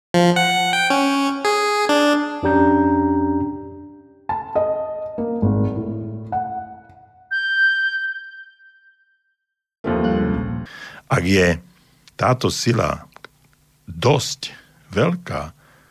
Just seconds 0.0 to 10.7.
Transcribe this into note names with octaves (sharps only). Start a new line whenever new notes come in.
F3
F#5
G5
C#4
G#4
D4
F2 C#4 D4 G4 A#5 G6
A5
D#5
A#3
G#1
A2
F#5
G6
D#2 F3 A3
G2 F4 F#6
C2 G#2 C#3
A#1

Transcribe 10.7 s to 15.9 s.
Ak je táto sila dosť veľká,